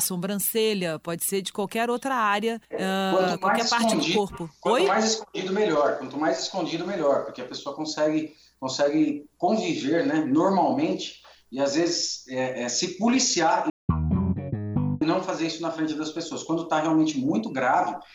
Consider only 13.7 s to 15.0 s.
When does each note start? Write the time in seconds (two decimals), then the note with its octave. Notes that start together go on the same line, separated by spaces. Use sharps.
13.89 D#2
14.11 C2 F2 F#3 G3
14.36 F#2 C#3
14.52 G#2
14.75 G1 B3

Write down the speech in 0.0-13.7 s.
sobrancelha, pode ser de qualquer outra área, Quanto qualquer parte do corpo. Quanto Oi? mais escondido, melhor. Quanto mais escondido, melhor. Porque a pessoa consegue, consegue conviver né, normalmente e, às vezes, é, é, se policiar